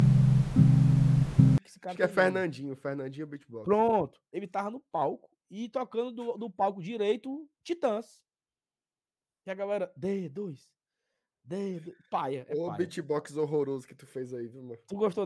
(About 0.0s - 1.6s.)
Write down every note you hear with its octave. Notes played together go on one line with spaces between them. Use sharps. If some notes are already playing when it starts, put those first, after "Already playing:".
Already playing: C3 D#3 G3 C4
C3 D#3 G3 C4
C3 D#3 G3 C4